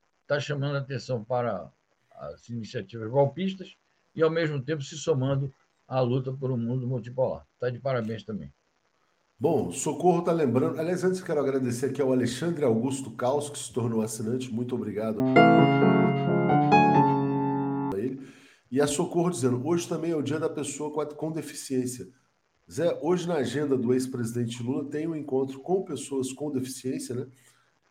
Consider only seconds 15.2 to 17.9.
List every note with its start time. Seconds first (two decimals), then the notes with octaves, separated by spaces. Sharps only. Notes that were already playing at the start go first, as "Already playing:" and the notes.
Already playing: C3
15.36 E3 A3 F5
15.58 C#3
15.82 F#3 A3
16.04 C#3
16.26 F3 G#3
16.49 D3 F#5
16.72 F#3 A3 G#5
16.94 C#3 A5